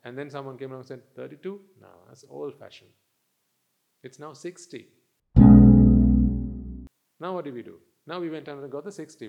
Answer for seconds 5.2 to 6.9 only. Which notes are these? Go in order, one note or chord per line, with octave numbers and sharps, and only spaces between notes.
B1 B2 G#3 C#4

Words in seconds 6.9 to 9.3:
Now what do we do? Now we went down and got the 60.